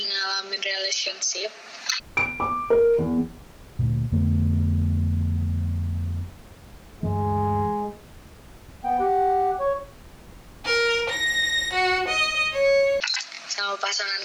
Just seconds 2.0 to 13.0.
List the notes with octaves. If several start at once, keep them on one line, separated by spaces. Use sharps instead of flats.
D7
D6
A#4
E2
D2 A#2
F2 D3 A3 B3
D2 G2 E3 G#3
B3 G5
G4 F#5
C#5
A#4
A#6
F#4
D#5
C#5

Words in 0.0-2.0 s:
ngalamin relationship